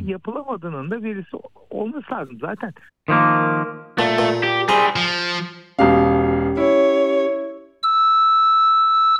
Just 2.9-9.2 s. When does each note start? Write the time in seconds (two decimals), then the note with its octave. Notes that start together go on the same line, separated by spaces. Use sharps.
3.08 D#3 F3 A3 A#3
3.99 A#2 A3
4.19 A#2
4.43 G4
4.69 G3 C4 G#4 A#5
4.96 F3
5.79 E1 B2 C#4 G4 F5
6.57 E4 C#5
7.83 E6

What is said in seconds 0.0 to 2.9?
yapılamadığının da verisi olması lazım. Zaten